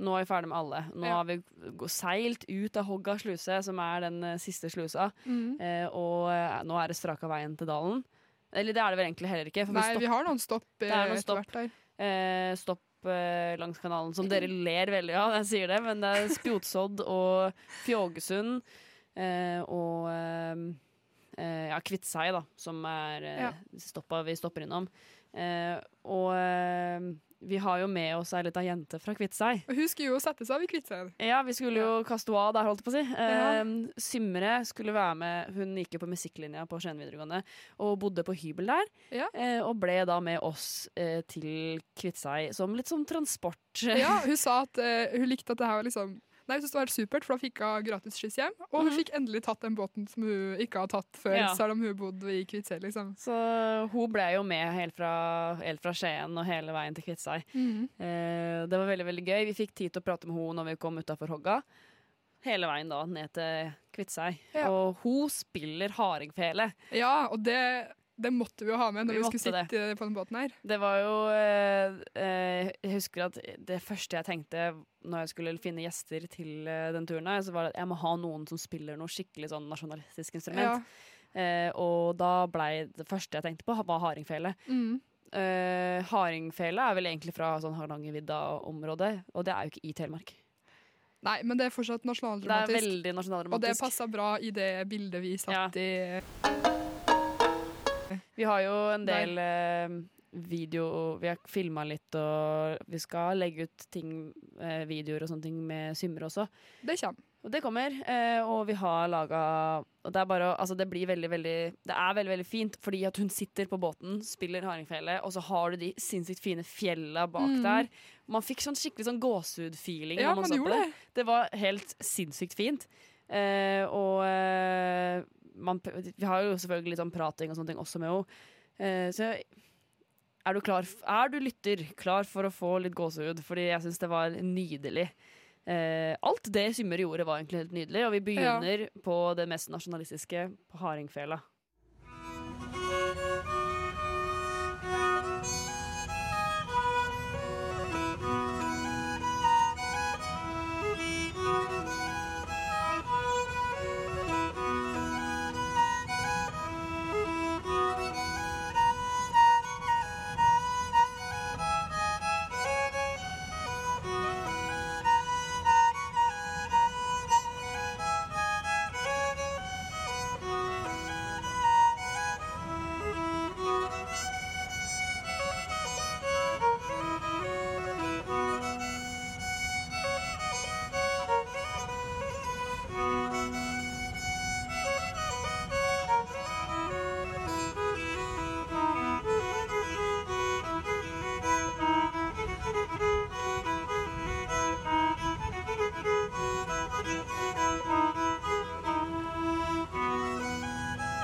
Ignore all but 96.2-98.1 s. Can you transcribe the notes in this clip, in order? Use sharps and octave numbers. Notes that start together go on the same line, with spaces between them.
G#3 C#4 D4
D#4 C5 F5
D#4 C#5 A#5
E3 E4 A#4
C#5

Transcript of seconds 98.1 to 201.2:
Vi har jo en del eh, video Vi har filma litt, og vi skal legge ut ting, eh, videoer og sånne ting med Symre også. Det kommer. Og det kommer. Eh, og vi har laga Og det er bare Altså, det blir veldig, veldig Det er veldig, veldig fint, fordi at hun sitter på båten, spiller hardingfele, og så har du de sinnssykt fine fjella bak Mm. der. Man fikk sånn skikkelig sånn gåsehud-feeling Ja, man man gjorde det. Det var helt sinnssykt fint. Eh, og eh, man, vi har jo selvfølgelig litt sånn prating og sånne ting også med henne. Eh, så er du, klar, er du lytter klar for å få litt gåsehud? Fordi jeg syns det var nydelig. Eh, alt det Symmer gjorde, var egentlig helt nydelig, og vi begynner på det mest nasjonalistiske, på hardingfela.